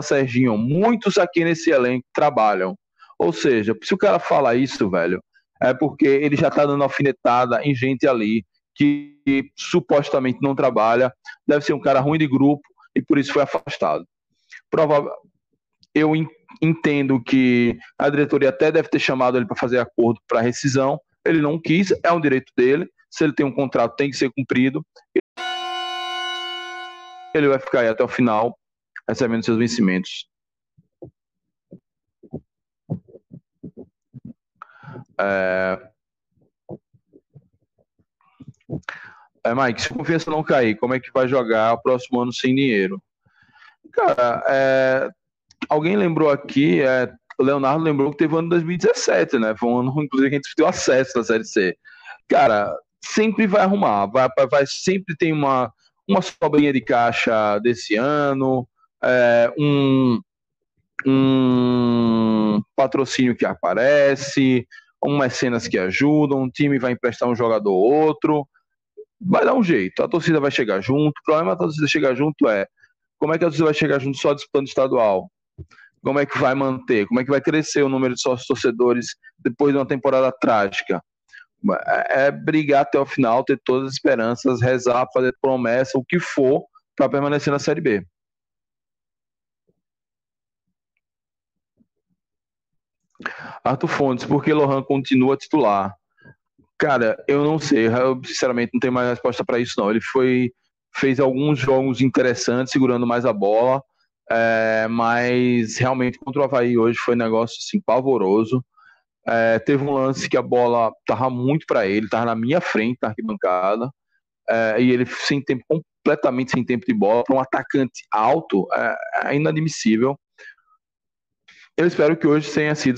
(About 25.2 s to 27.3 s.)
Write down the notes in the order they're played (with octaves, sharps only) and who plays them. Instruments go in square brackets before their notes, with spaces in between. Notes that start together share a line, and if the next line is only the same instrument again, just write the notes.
[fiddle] F4 F#5